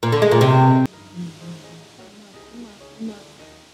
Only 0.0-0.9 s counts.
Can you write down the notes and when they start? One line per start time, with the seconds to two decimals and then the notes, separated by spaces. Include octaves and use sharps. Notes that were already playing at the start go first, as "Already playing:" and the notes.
0.03 A#2
0.12 D3
0.22 G#3
0.31 A#2
0.41 C3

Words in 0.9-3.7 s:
今今